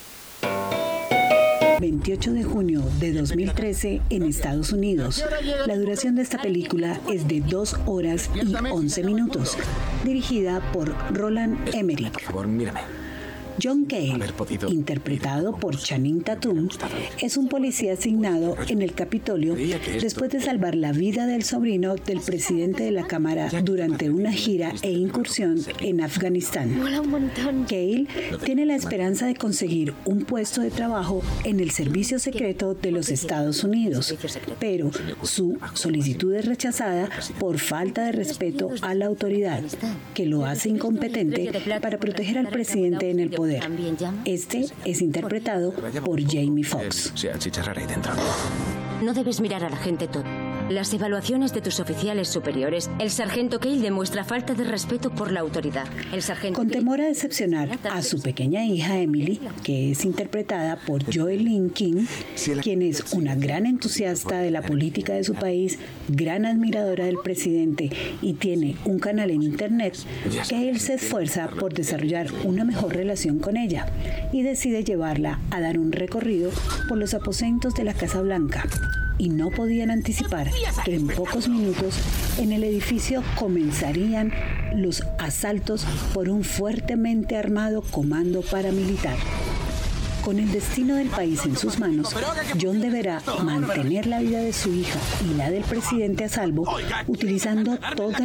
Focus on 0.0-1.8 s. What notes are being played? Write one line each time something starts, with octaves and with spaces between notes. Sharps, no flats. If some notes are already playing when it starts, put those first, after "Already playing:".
G2
E4
F#5
D#5
D#4